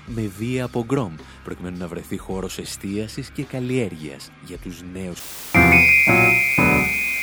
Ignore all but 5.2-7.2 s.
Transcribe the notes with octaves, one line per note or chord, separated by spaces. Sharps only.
E2 C3 F3 C7 D7
C#7 D#7
C#7 D#7
B1 A#2 F#3
E1 D2 D3 F#3 B3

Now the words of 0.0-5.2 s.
με βία από γκρόμ, προκειμένου να βρεθεί χώρος εστίασης και καλλιέργειας για τους νέους